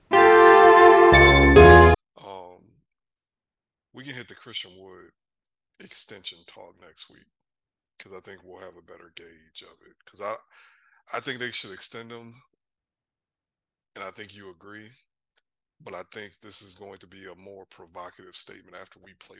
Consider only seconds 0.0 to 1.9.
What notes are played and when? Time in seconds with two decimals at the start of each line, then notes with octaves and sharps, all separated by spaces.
0.13 F4 G4 A4
1.12 C#2 A6 C#7
1.56 E2 F4 G#4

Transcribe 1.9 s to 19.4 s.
Um, we can hit the Christian Wood extension talk next week because I think we'll have a better gauge of it. Because I, I think they should extend them, and I think you agree. But I think this is going to be a more provocative statement after we play